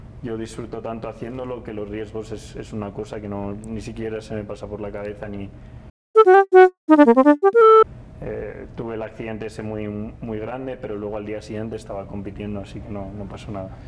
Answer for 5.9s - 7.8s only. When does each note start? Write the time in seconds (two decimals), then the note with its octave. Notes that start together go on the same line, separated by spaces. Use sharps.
6.16 A4
6.26 F#4
6.34 G4
6.53 F#4
6.89 D#4
6.97 D4
7.06 A#3
7.16 C4
7.24 D4
7.43 G4
7.54 A#4
7.61 A4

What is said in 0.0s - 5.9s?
yo disfruto tanto haciéndolo que los riesgos es, es una cosa que no, ni siquiera se me pasa por la cabeza ni,